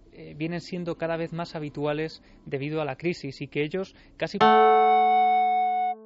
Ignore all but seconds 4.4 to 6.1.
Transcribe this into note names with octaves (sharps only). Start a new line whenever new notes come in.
A3 F#5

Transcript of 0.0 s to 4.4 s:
eh, vienen siendo cada vez más habituales debido a la crisis y que ellos casi